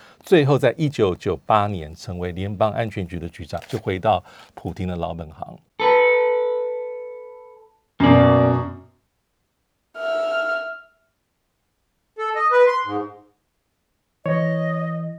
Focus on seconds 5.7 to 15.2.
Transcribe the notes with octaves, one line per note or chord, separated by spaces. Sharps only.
A4 B4
F#2 B2 A#3 D5
E5 F6
A4
D#5
B4
C6
G#2
E3 C#5 D#5